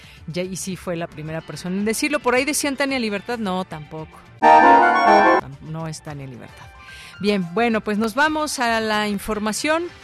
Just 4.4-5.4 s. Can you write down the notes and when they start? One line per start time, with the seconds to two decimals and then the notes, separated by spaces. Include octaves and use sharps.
4.43 A#3 D#4 G5 A5 A#5
4.62 C#4 F4 B4
4.81 F5 F#5
4.95 C#6
5.07 G#3 E4 G5 A5 C#6
5.25 E4 F#4 C5